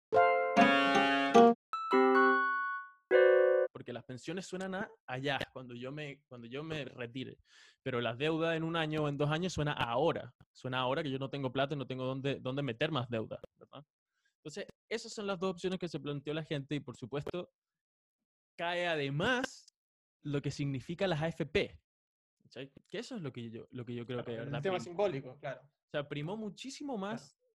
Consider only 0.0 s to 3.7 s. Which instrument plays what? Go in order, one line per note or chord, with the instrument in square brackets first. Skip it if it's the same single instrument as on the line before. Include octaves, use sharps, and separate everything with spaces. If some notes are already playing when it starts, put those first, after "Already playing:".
[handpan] A4 C5 F5
[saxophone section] C#3 C#4 [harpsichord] A#3 B3
[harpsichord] G4
[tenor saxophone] A#3 [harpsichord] F#4 G4
[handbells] E6
C4 G4 B5 E6
C#6 F#6
F#4 B4 C5 D5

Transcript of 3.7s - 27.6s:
Porque las pensiones suenan a allá, cuando yo me, cuando yo me retire. Pero las deudas en un año o en dos años suena ahora. Suena ahora que yo no tengo plata y no tengo dónde, dónde meter más deuda, ¿verdad? Entonces, esas son las dos opciones que se planteó la gente y, por supuesto, cae además lo que significa las AFP. Que eso es lo que yo, lo que yo creo que... Es un tema simbólico, claro. O sea, primó muchísimo más